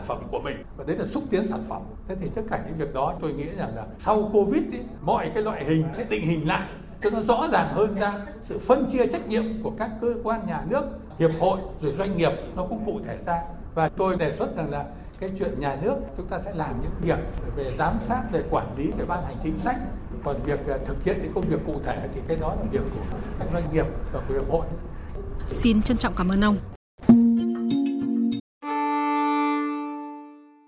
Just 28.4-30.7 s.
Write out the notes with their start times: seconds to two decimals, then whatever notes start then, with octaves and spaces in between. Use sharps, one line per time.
28.63 D4 A4